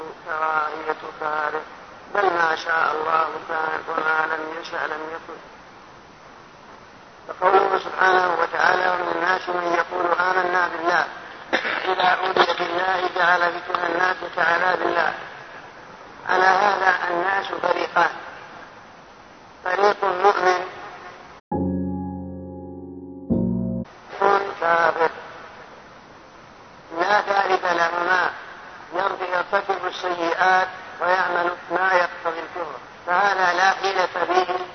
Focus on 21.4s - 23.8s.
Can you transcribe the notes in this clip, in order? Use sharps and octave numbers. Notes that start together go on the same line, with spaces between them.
F2 C#3 F#3 G#5
A#1 A#2 F#3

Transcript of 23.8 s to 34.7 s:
كافر لا ثالث لهما يرضي يرتكب السيئات ويعمل ما يقتضي الكفر فهذا لا حيلة به